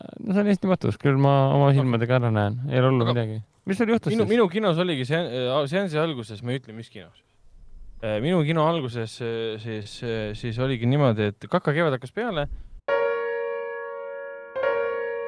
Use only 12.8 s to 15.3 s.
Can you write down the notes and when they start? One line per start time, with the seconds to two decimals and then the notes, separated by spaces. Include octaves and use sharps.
12.88 A#4 C#5
14.56 C5
14.63 A#4 C#5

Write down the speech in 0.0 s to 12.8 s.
no see on Eesti matus, küll ma oma silmadega ära näen, ei ole hullu Aga- midagi. mis sul juhtus minu, siis? minu kinos oligi see, seansi alguses, ma ei ütle, mis kinos. minu kino alguses siis, siis oligi niimoodi, et Kaka kevad hakkas peale,